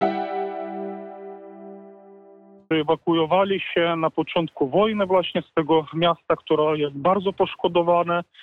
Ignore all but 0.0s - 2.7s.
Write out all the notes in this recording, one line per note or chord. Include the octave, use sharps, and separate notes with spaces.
G3 E4 E5 F#5 G5